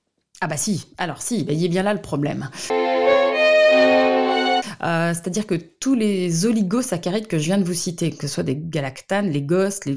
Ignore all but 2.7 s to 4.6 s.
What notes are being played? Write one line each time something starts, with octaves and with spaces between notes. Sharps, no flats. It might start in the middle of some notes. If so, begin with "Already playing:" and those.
Already playing: C4 F4 A4
C#5
D#5
C4 F#4 A4
F#5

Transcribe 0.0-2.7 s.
Ah bah si, alors si, bah, il est bien là le problème.